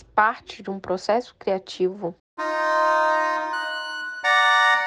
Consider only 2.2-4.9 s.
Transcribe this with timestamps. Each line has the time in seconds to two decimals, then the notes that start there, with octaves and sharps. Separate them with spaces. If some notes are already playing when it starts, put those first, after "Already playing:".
2.38 D#4 F4
3.53 F#6
4.24 D5 F#5 A#5